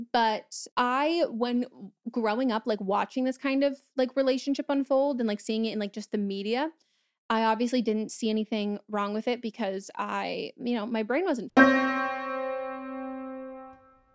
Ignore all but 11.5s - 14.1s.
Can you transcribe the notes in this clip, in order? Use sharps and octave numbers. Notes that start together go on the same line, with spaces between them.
C4 C#5 G6 A#6